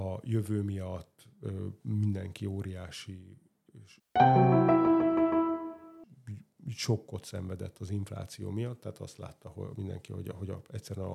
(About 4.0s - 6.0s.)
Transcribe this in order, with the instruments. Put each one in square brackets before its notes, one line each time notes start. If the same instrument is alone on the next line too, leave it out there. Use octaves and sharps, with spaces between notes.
[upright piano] F#5
C3 G5
F#3
E4
E4 E5
E4
E4
E4
E4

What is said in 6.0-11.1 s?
sokkot szenvedett az infláció miatt, tehát azt látta hogy mindenki, hogy, hogy a, egyszerűen a